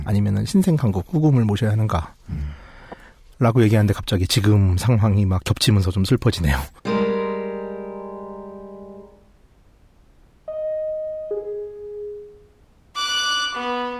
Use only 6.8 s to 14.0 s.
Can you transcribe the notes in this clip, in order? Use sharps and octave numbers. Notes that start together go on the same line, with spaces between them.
G3 G#3 A#4
D#5
G#4
D6 F#6
B3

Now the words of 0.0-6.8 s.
아니면은 신생 강국 후금을 모셔야 하는가. 라고 얘기하는데 갑자기 지금 상황이 막 겹치면서 좀 슬퍼지네요.